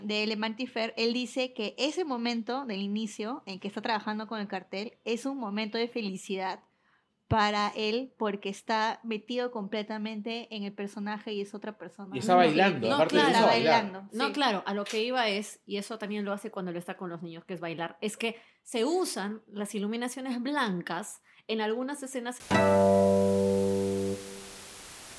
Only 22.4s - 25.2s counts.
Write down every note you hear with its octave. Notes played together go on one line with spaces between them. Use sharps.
G2 E5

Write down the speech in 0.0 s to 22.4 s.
de él Mantifer, él dice que ese momento del inicio en que está trabajando con el cartel es un momento de felicidad para él porque está metido completamente en el personaje y es otra persona. Y está bailando, No, aparte de claro, eso, está bailando. No, sí. claro, a lo que iba es, y eso también lo hace cuando lo está con los niños, que es bailar, es que se usan las iluminaciones blancas en algunas escenas